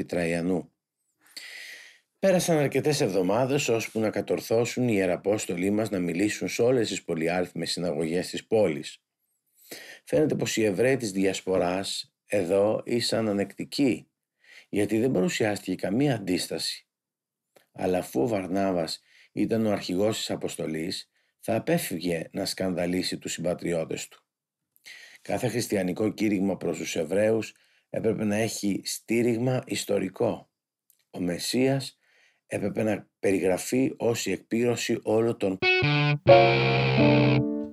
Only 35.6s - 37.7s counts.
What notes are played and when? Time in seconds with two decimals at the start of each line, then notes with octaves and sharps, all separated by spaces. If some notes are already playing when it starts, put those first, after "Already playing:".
35.63 F#4
35.83 D3
36.27 C2 F4 A#4 C#5 F5
36.97 A3 D4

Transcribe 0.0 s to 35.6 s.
Τραϊανού. Πέρασαν αρκετές εβδομάδες ώσπου να κατορθώσουν οι ιεραπόστολοι μας να μιλήσουν σε όλες τις πολυάριθμες συναγωγές της πόλης. Φαίνεται πως οι Εβραίοι της Διασποράς εδώ ήσαν ανεκτικοί, γιατί δεν παρουσιάστηκε καμία αντίσταση. Αλλά αφού ο Βαρνάβας ήταν ο αρχηγός της αποστολής, θα απέφυγε να σκανδαλίσει τους συμπατριώτες του. Κάθε χριστιανικό κήρυγμα προς τους Εβραίους έπρεπε να έχει στήριγμα ιστορικό. Ο Μεσσίας έπρεπε να περιγραφεί ως η εκπήρωση όλων των